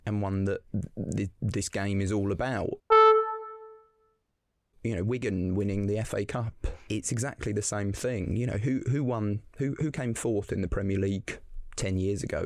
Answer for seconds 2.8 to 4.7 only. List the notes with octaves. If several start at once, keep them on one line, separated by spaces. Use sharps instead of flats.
A4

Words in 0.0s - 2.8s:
and one that th- this game is all about.